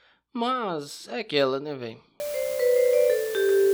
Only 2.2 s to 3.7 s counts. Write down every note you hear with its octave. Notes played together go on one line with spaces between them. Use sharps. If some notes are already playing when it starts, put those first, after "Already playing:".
Already playing: D5
C5
B4
C5
D5
A4
G4
G4